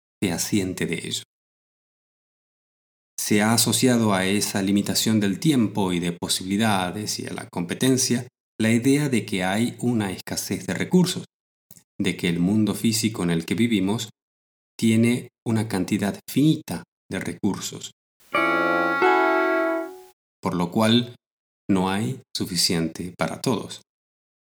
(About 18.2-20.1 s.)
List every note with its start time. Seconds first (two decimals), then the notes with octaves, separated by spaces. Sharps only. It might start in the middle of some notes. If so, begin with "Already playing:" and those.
18.35 F2 C#4 E4 D5 C#7 D7
19.02 E4 F#4 A4 F#5 G#5